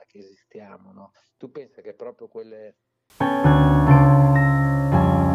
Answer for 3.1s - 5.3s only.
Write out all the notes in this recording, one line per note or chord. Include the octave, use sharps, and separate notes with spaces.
B3 C#4 A4 G5 G#5
D2 F#6 G#6
C#2 A4 C5 D7
E6 A#6
F2 G3 C#4 G#5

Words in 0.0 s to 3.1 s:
che esistiamo. No? Tu pensi che proprio quelle,